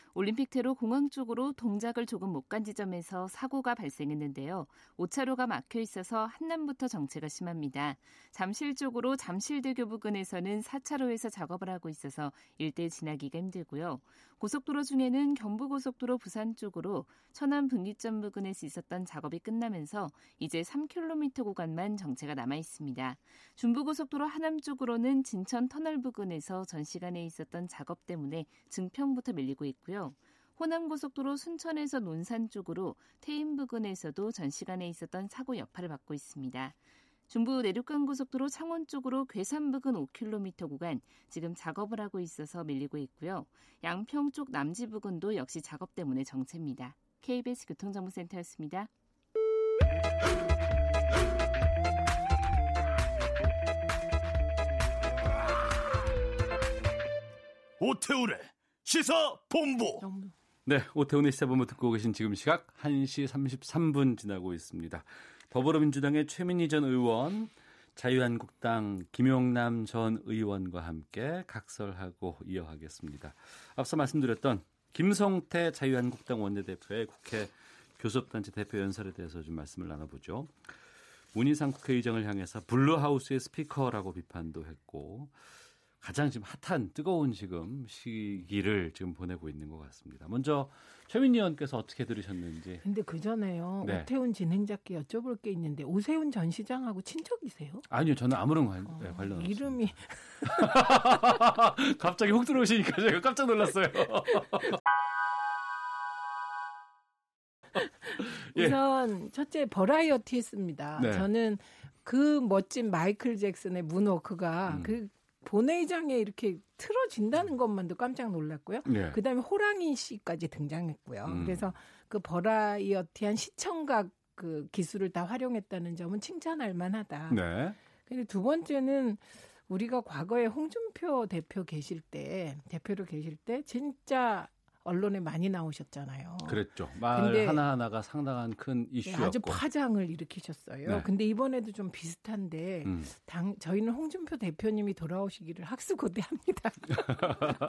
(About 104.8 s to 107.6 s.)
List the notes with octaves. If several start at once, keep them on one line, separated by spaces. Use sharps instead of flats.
G#5 B5 C#6 D#6 F#6 G6